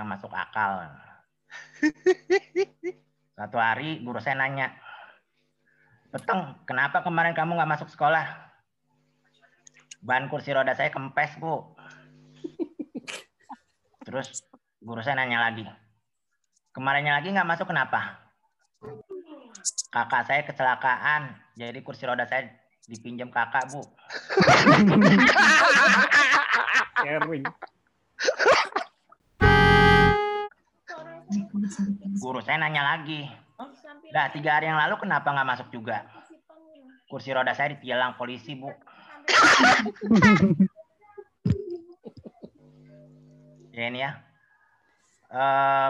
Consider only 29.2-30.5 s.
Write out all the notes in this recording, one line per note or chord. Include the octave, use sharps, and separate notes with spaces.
F1 F#2 G4 G#4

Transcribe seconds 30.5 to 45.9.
Guru saya nanya lagi, Dah tiga hari yang lalu kenapa nggak masuk juga? Kursi roda saya ditilang polisi, Bu. ya ini ya. Eh,